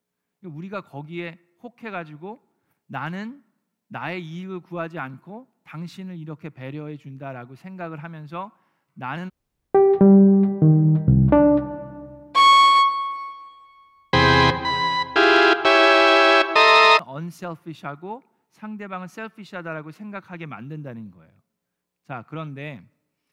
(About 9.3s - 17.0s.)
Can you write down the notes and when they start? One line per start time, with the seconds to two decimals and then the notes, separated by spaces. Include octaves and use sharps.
9.75 G4
10.01 G3
10.62 D#3
11.08 C2
11.32 D4
12.35 C#6
14.13 E2 C3 G#4 C5 G5 B5
14.65 B5
15.16 E4 F4 G4 G#4
15.65 E4 G4 C#5 E5 G#5
16.56 A4 D#5 E5 A#5 C6 D#6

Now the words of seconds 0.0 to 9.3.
우리가 거기에 혹해 가지고 나는 나의 이익을 구하지 않고 당신을 이렇게 배려해 준다라고 생각을 하면서 나는